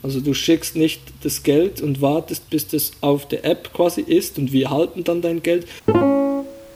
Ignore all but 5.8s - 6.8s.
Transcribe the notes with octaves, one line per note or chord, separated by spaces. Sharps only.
A4
F4
C#4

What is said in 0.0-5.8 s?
Also du schickst nicht das Geld und wartest, bis das auf der App quasi ist und wir halten dann dein Geld